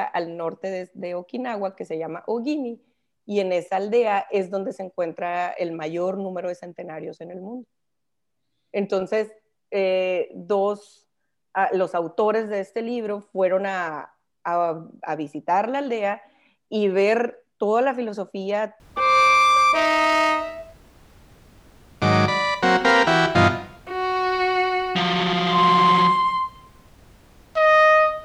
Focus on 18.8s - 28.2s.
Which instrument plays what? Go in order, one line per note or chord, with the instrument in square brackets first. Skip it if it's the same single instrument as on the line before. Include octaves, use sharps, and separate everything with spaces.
[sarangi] C5 [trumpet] D6
[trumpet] D#4 [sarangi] E5
[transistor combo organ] G#2 D#3 F#3 D6
D5 B5
F#3 A#3 C4 F#4
A#3 C4 G4 A#4 B4 F5
E3 E4 F#4 G4
G2 B2 E3 F3 D#4 F4
[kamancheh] F#4
[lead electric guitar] F3 F#3
[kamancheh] C6
[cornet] D#5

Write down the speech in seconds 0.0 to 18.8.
al norte de, de Okinawa que se llama Ogimi. Y en esa aldea es donde se encuentra el mayor número de centenarios en el mundo. Entonces, eh, dos, los autores de este libro fueron a, a, visitar la aldea y ver toda la filosofía,